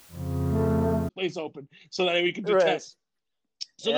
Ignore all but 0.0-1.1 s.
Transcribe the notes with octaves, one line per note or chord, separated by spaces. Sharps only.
F2 C#3
A3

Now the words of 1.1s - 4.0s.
place open so that we can do Right. tests. So Yeah.